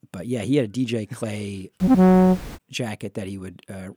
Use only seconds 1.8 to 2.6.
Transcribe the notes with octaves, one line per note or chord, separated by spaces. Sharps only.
F#3
C4
F#3